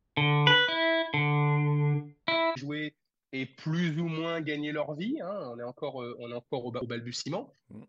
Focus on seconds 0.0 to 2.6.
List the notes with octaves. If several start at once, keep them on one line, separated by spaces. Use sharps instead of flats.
D3
B4
E4
D3
E4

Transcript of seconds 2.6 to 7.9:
jouer et plus ou moins gagner leur vie. Hein. On est encore, euh, on est encore au, balbutiement. Mm.